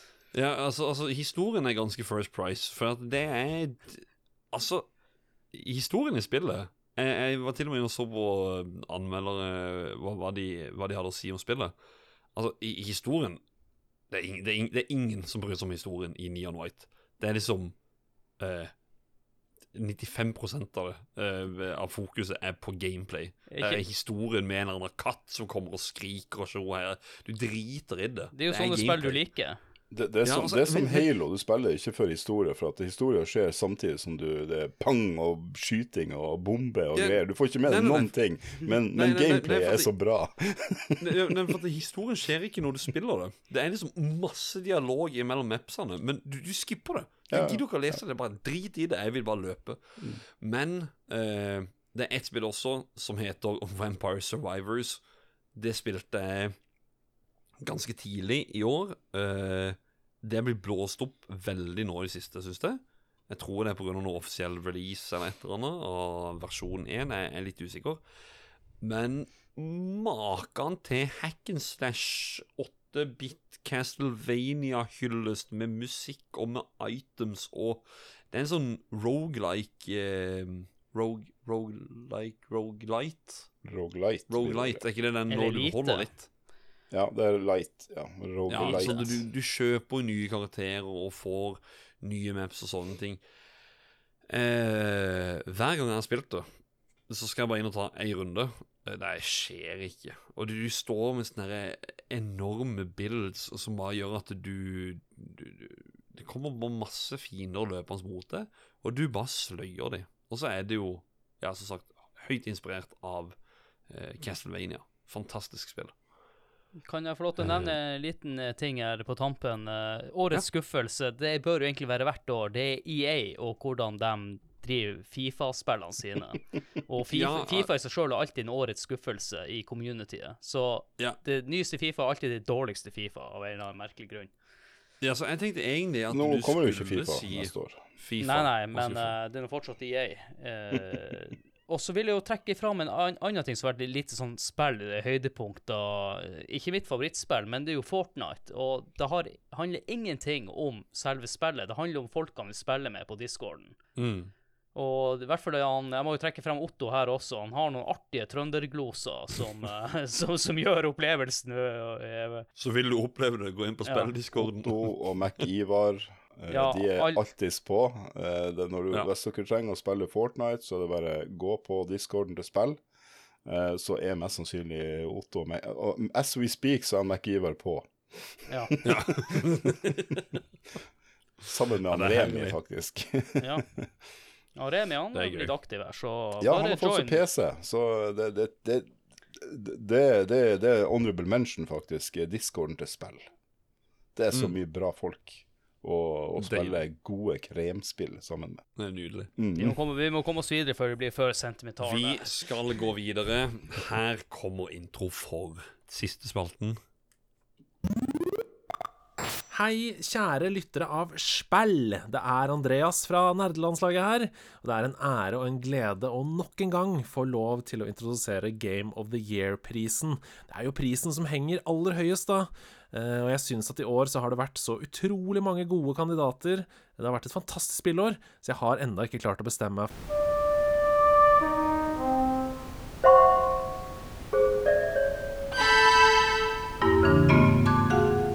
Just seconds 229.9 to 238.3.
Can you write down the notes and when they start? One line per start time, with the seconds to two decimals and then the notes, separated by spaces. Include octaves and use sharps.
230.11 D5
231.41 D#4
231.96 C4
233.04 C5 E5 F#5 C6 C#6
234.33 G#4 C5
234.66 D5 E5
234.96 C#5
235.54 A4 B5 G6
236.82 E2 G2 A#3 E4
237.03 C#3 E3 D4
237.29 G#2 A3 B3 F4 D#5
237.66 A5 C6 D6 F#6 G#6
237.90 F4 F#4 G#4 F5 F#5